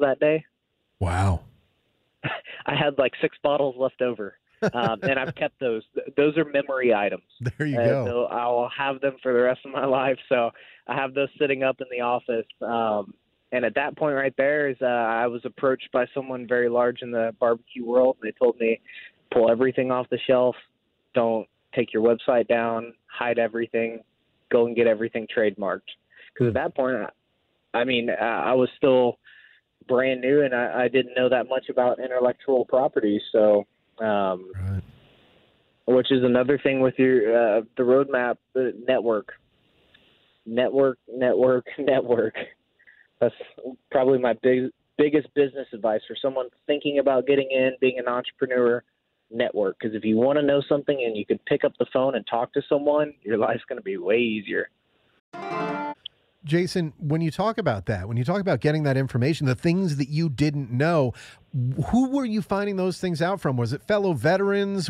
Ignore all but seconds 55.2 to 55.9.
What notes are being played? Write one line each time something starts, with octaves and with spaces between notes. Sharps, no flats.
G2 F4
G4
F3 A3 F4
D4
G2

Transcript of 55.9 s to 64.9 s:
Jason, when you talk about that, when you talk about getting that information, the things that you didn't know, who were you finding those things out from? Was it fellow veterans?